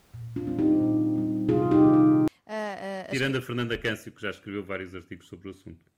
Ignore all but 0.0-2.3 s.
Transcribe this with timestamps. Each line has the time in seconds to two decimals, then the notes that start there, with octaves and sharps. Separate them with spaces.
0.14 A#2
0.36 D4 F4
0.47 G3 C4
0.59 D#4 G4
0.81 A#2
1.15 G3 C4
1.48 C3 F4 G#4
1.71 D#4 G4
1.82 D#3 A#3
1.94 D#4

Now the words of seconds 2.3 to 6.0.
Uh, uh, Tirando a Fernanda Câncio, que já escreveu vários artigos sobre o assunto.